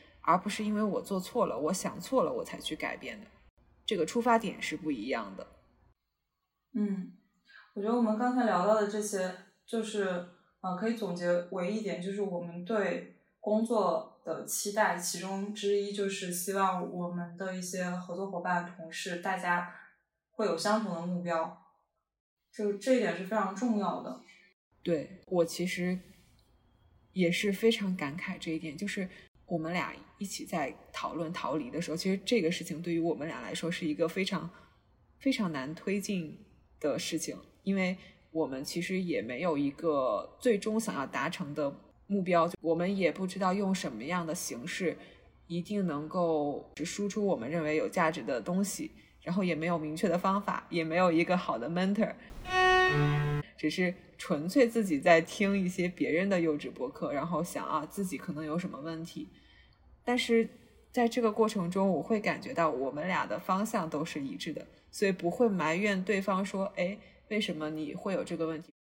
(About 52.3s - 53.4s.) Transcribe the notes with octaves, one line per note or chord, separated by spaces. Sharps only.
F#4
D3